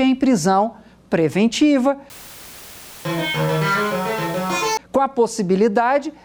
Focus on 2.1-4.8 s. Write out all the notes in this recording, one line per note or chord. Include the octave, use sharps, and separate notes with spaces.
E3
D#4
D#2
D#3
G3
G#3
F#3
A3
E3
F#3
F4
A4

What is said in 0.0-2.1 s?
em prisão preventiva,